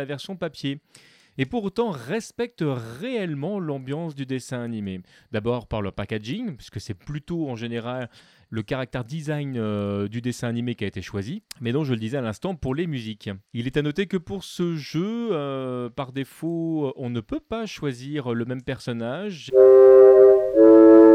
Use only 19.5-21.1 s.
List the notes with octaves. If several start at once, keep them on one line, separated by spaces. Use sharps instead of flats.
G4 C5 D#5
E4 A4 C#5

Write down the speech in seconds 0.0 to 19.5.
version papier et pour autant respectent réellement l'ambiance du dessin animé. D'abord par le packaging, puisque c'est plutôt en général le caractère design euh, du dessin animé qui a été choisi, mais donc je le disais à l'instant pour les musiques. Il est à noter que pour ce jeu, euh, par défaut, on ne peut pas choisir le même personnage